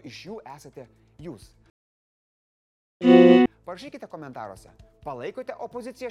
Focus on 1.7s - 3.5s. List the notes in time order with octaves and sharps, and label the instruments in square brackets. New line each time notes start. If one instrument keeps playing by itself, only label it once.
[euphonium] F3 [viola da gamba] B3 F#4